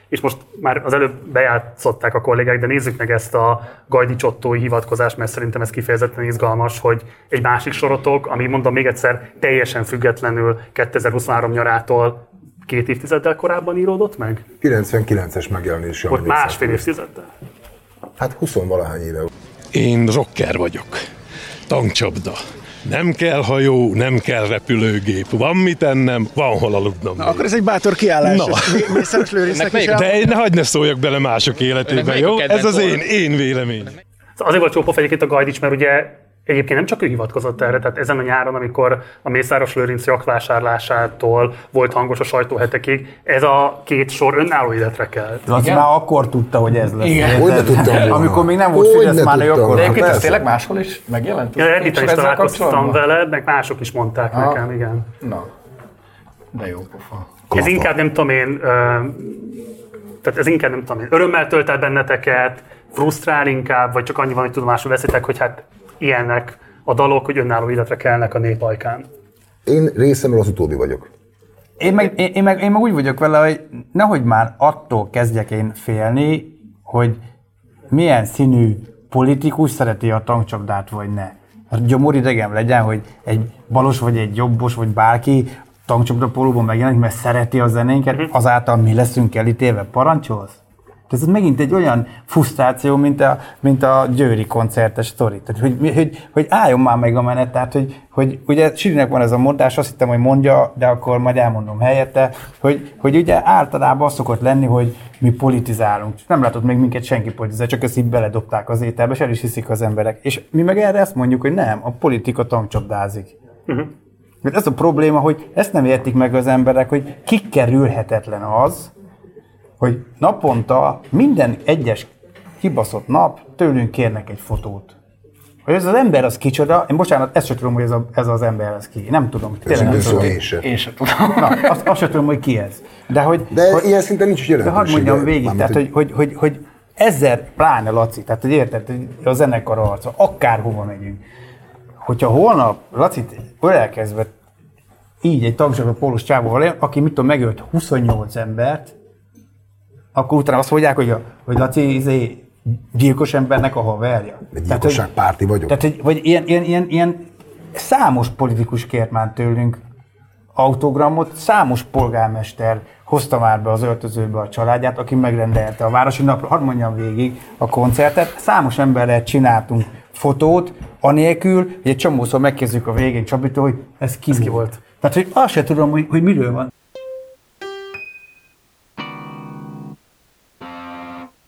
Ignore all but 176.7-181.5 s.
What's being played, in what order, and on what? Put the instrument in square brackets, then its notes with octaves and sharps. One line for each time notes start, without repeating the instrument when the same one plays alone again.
[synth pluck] C5
[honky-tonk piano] G4
D#7
[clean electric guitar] C#2 D#3 B3 F#4 D5
[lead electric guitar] C4 A4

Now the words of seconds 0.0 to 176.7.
És most már az előbb bejátszották a kollégák, de nézzük meg ezt a Gajdi Csottói hivatkozást, mert szerintem ez kifejezetten izgalmas, hogy egy másik sorotok, ami mondom még egyszer teljesen függetlenül 2023 nyarától két évtizeddel korábban íródott meg? 99-es megjelenése. Ott másfél évtizeddel. Hát 20 valahány éve. Én rocker vagyok. Tankcsapda. Nem kell hajó, nem kell repülőgép. Van mit ennem, van hol aludnom. Na, akkor ez egy bátor kiállás. Na. Mé- Mészáros Lőrincnek is el... De én ne hagyd ne szóljak bele mások életébe, jó? Ez az én, én vélemény. Szóval azért volt csópof egyébként a Gajdics, mert ugye egyébként nem csak ő hivatkozott erre, tehát ezen a nyáron, amikor a Mészáros Lőrinc jakvásárlásától volt hangos a sajtóhetekig, ez a két sor önálló életre kelt. Laci már akkor tudta, hogy ez lesz. Igen. Hogy ne tudtam volna? Amikor még nem volt Hogy Fidesz, már akkor... De egyébként ez tényleg máshol is megjelent? Ja, Redditen is találkoztam vele, meg mások is mondták Aha. nekem, igen. Na, de jó pofa. Ez inkább nem tudom én, tehát ez inkább nem tudom én, örömmel tölt el benneteket, frusztrál inkább, vagy csak annyi van, hogy tudomásul veszitek, hogy hát ilyenek a dalok, hogy önálló életre kelnek a nép ajkán. Én részemről az utóbbi vagyok. Én meg, én, én, meg, én meg úgy vagyok vele, hogy nehogy már attól kezdjek én félni, hogy milyen színű politikus szereti a tankcsapdát, vagy ne. Hát gyomor idegem legyen, hogy egy balos, vagy egy jobbos, vagy bárki tankcsapda pólóban megjelenik, mert szereti a zenénket, azáltal mi leszünk elítélve. Parancsolsz? Tehát ez megint egy olyan frusztráció, mint a, mint a Győri koncertes sztori. Tehát, hogy, hogy, hogy álljon már meg a menet, tehát, hogy, hogy ugye Sirinek van ez a mondás, azt hittem, hogy mondja, de akkor majd elmondom helyette, hogy, hogy ugye általában az szokott lenni, hogy mi politizálunk. Nem látott még minket senki politizál, csak ezt így beledobták az ételbe, és el is hiszik az emberek. És mi meg erre ezt mondjuk, hogy nem, a politika tankcsapdázik. Mert ez a probléma, hogy ezt nem értik meg az emberek, hogy kikerülhetetlen az, hogy naponta minden egyes kibaszott nap tőlünk kérnek egy fotót. Hogy ez az ember az kicsoda, én bocsánat, ezt sem tudom, hogy ez, a, ez az ember az ki. Nem tudom. Tényleg nem tudom. én sem. Én sem tudom. Na, azt, azt sem tudom, hogy ki ez. De hogy, De hogy, ilyen szinten nincs is de hadd mondjam végig, tehát, hogy, hogy, hogy, hogy ezer, pláne Laci, tehát hogy érted, hogy a zenekar arca, akárhova megyünk. Hogyha holnap Lacit ölelkezve így egy tagzsakra pólus csávóval, aki mit tudom, megölt 28 embert, akkor utána azt mondják, hogy, a, hogy Laci izé, gyilkos embernek a haverja. Egy gyilkosságpárti vagyok. tehát, hogy, vagy ilyen, ilyen, ilyen, ilyen számos politikus kért már tőlünk autogramot, számos polgármester hozta már be az öltözőbe a családját, aki megrendelte a Városi Napra, hadd mondjam végig a koncertet, számos emberrel csináltunk fotót, anélkül, hogy egy csomószor megkezdjük a végén Csabitól, hogy ez ki, ez ki volt. Tehát, hogy azt se tudom, hogy, hogy miről van.